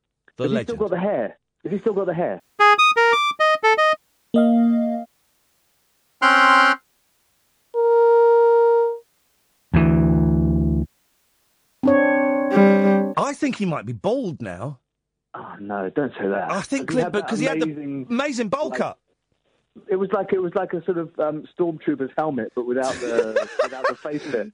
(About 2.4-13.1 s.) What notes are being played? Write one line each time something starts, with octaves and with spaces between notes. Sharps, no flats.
G#4
D#6
A#4
D6
D#5
A4
D#5
A#3 D#5 F5
C4 C#4 G5 C6 F6 F#6
A#4
D2 E3
C4 D4 C#5
G3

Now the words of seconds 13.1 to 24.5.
I think he might be bald now. Oh no! Don't say that. I think Clint, because he had the amazing- amazing bowl like- cut. It was like it was like a sort of um, stormtrooper's helmet, but without the without the face bit.